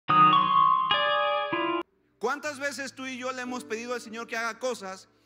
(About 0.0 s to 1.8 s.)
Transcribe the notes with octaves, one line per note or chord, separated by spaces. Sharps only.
D#3 F#3 D#6
C6 C#6
G#4 D5
E4 F4